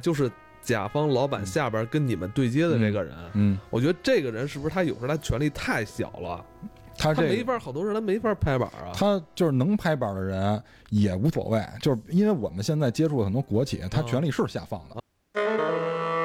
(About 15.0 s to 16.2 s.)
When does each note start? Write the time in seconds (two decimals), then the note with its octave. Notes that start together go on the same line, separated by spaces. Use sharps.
15.36 G#3
15.47 A3
15.58 D#3
15.69 E3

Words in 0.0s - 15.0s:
就是甲方老板下边跟你们对接的这个人，嗯，我觉得这个人是不是他有时候他权力太小了，他这他没法，好多人他没法拍板啊。他就是能拍板的人也无所谓，就是因为我们现在接触了很多国企，他权力是下放的。